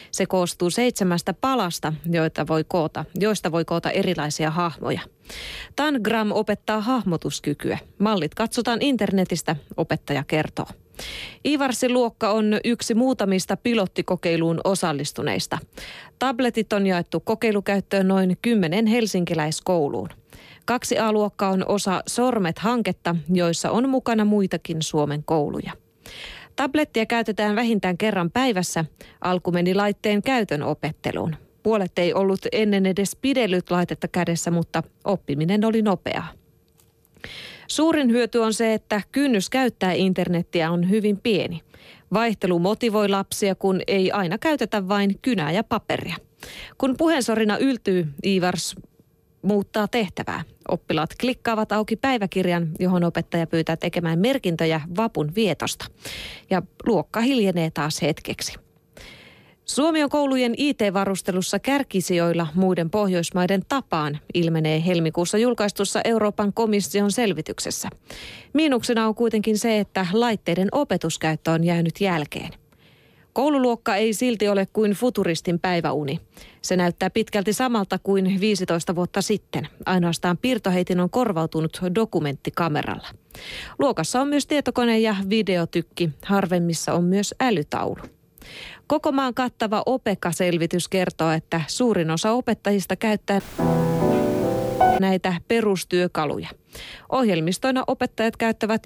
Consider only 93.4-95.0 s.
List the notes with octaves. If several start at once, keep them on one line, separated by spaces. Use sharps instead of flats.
E2 C3 E3 B3 E4
A2 F#3 B3 D4 A4
B2 G3 C4 E4 B4
F#3 A3 C4 F#5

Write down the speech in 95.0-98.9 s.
näitä perustyökaluja. Ohjelmistoina opettajat käyttävät